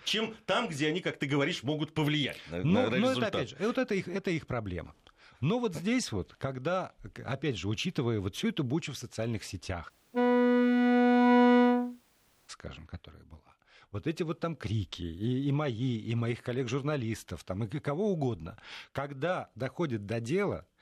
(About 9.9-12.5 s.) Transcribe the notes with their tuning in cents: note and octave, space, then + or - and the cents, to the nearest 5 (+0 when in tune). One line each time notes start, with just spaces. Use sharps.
B3 -15